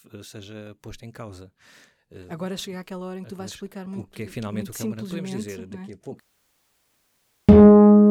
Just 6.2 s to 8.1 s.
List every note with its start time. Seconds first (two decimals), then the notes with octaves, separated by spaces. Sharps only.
7.49 G#3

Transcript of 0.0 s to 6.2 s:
seja posto em causa. Uh, Agora chega aquela hora em que tu vais explicar muito. O que é finalmente o que é o memorando? Podemos dizer daqui a pouco.